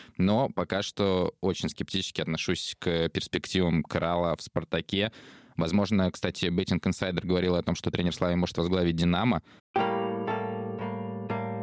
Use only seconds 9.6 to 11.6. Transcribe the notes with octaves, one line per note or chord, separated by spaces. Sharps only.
A2 G3 A#3 G4
A2 G3 A#3 A4
A2 G3 A#3
A2 G3 A#3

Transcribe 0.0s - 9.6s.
Но пока что очень скептически отношусь к перспективам Крала в «Спартаке». Возможно, кстати, Беттинг Инсайдер говорил о том, что тренер Слави может возглавить «Динамо».